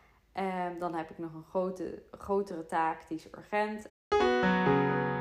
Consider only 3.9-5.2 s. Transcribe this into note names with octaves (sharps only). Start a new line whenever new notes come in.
G#4
B3 F#4
F#3
C#3 G#4
B3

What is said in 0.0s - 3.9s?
En dan heb ik nog een grote, grotere taak, die is urgent.